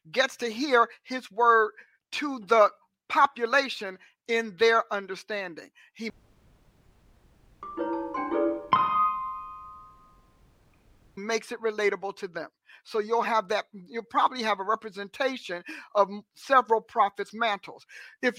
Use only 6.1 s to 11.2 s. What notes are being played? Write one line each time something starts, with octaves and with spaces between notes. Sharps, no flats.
D6
D#4 E4 B4 C#5 A#5
A5
C#4 D4 G5 G#5 C6
E4 G#4 A4 B4 D5
C6 D#6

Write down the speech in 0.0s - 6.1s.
gets to hear his word to the population in their understanding. He